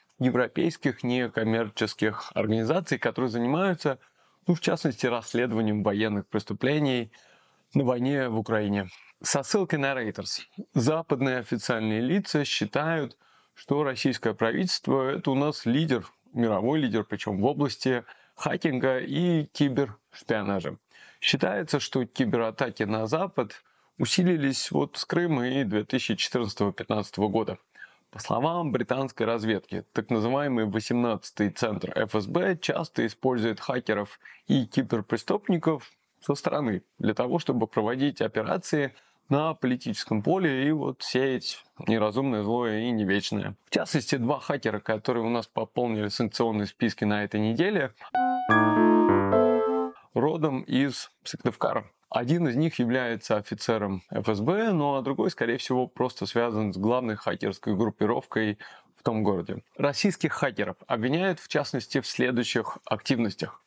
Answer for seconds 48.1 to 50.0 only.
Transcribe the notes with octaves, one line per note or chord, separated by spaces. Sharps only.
C4 F#5
A2 D#4 D6 G#6
A3 F4
G2
B3 A4 C5 E5
C4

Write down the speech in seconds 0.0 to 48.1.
европейских некоммерческих организаций, которые занимаются, ну, в частности, расследованием военных преступлений на войне в Украине. Со ссылкой на Reuters. Западные официальные лица считают, что российское правительство– это у нас лидер, мировой лидер, причем в области хакинга и кибершпионажа. Считается, что кибератаки на Запад усилились вот с Крыма и 2014-2015 года. По словам британской разведки, так называемый 18-й центр ФСБ часто использует хакеров и киберпреступников со стороны для того, чтобы проводить операции– на политическом поле и вот сеять неразумное, злое и не вечное. В частности, два хакера, которые у нас пополнили санкционные списки на этой неделе,